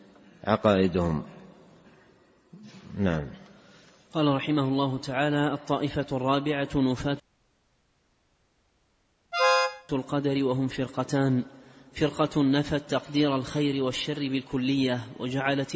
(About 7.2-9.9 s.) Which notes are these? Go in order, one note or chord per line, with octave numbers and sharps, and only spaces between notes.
C5 F5 G#5 D#6